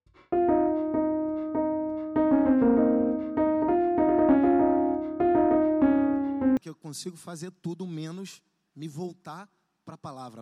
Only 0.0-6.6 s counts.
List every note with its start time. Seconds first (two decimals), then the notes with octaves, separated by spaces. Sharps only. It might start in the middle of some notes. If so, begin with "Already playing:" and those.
0.32 F4
0.48 D#4
0.94 D#4
1.55 D#4
2.16 D#4
2.31 C#4
2.45 C4
2.62 A#3
2.77 D#4
3.37 D#4
3.62 D#4
3.68 F4
3.98 D#4
4.08 F4
4.18 D#4
4.29 C#4
4.43 F4
4.59 D#4
5.20 F4
5.35 D#4
5.51 D#4
5.82 C#4
6.41 C4